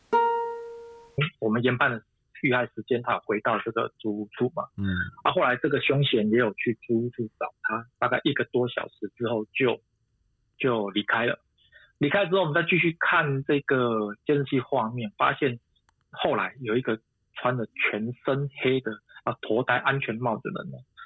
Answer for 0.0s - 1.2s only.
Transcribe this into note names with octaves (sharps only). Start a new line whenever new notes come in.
A#4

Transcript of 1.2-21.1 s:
我们研判的遇害时间，他回到这个租屋处嘛，嗯，啊，后来这个凶嫌也有去租屋处找他，大概一个多小时之后就就离开了。离开之后，我们再继续看这个监视器画面，发现后来有一个穿着全身黑的啊，头戴安全帽的人呢，